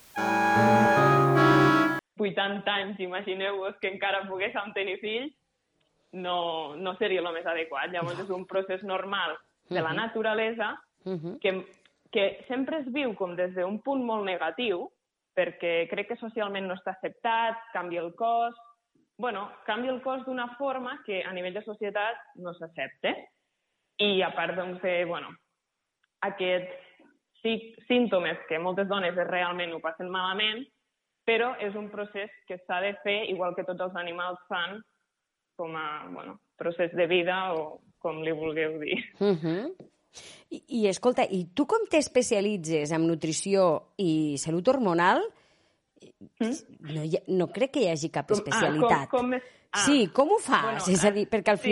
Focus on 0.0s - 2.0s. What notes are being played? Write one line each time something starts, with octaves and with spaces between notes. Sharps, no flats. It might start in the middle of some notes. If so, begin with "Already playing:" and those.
A2 G3 G#5
A#2 G#3 A3 D5
C#3 F4 G4 D#5
G3 C#4 D#4 E4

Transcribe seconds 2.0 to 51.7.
80 anys, imagineu-vos que encara poguéssim tenir fills, no, no seria el més adequat. Llavors és un procés normal de la naturalesa que, que sempre es viu com des d'un punt molt negatiu, perquè crec que socialment no està acceptat, canvia el cos... bueno, canvia el cos d'una forma que a nivell de societat no s'accepta. I a part doncs, de, bueno, aquests sí, símptomes que moltes dones realment ho passen malament, però és un procés que s'ha de fer igual que tots els animals fan com a bueno, procés de vida o com li vulgueu dir. Uh mhm. -huh. I, I escolta, i tu com t'especialitzes en nutrició i salut hormonal? Mm? No, no crec que hi hagi cap com, especialitat. Ah, com, com ah, sí, com ho fas? Bueno, és a dir, perquè al sí.